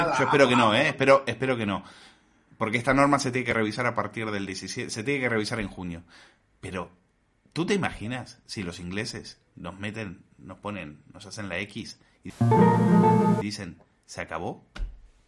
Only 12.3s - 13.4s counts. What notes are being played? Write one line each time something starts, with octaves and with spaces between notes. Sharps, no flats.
A#2
A4
F3 G#3 A#4
A#2
F3 G#3
A#2 A4
F3 G#3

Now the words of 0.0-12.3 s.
Nada, Yo espero que no, ¿eh? Espero, espero que no. Porque esta norma se tiene que revisar a partir del 17, se tiene que revisar en junio. Pero, ¿tú te imaginas si los ingleses nos meten, nos ponen, nos hacen la X y